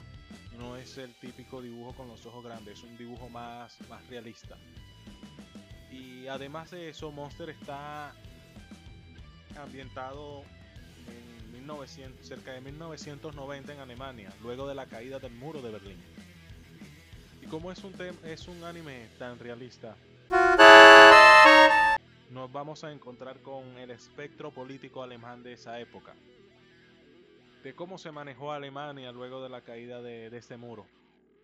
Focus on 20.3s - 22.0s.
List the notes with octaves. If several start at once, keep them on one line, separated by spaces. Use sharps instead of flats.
F4 F#4
E4 G#4 C#5 A5 F#6
D#5 A5 C6 E6
D#4 C#5 A#5 C#6
A5